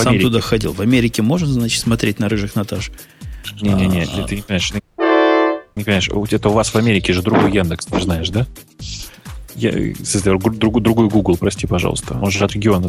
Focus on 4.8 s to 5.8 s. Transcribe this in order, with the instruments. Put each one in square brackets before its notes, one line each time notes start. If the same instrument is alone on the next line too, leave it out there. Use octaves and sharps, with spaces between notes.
[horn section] E4 F#4 A4 C5 D5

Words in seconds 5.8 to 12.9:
не понимаешь. Это у вас в Америке же другой Яндекс, ты знаешь, да? Я, другой, другой Google, прости, пожалуйста. Он же от региона